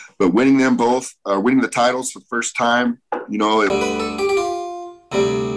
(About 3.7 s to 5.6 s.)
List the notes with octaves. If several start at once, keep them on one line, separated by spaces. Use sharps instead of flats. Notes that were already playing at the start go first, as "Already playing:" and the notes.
Already playing: D2 D3 G3
B4
A4
G4
G4
F4
D2 C3 G3